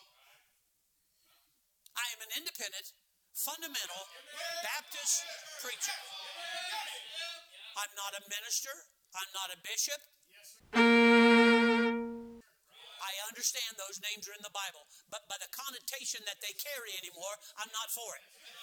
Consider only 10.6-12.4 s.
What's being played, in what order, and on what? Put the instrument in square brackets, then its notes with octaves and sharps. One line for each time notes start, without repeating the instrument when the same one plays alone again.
[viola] A#3 A#4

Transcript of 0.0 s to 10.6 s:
I am an independent, fundamental Baptist preacher. I'm not a minister. I'm not a bishop.